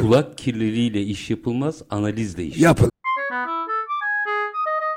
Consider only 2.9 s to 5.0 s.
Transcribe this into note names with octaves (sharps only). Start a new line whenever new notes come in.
C6
C#5
B3
E4
A4
D6
G#5
G#4
D#6
D#5
D#5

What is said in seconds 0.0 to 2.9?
Kulak kirliliğiyle iş yapılmaz, analizle iş yapılır.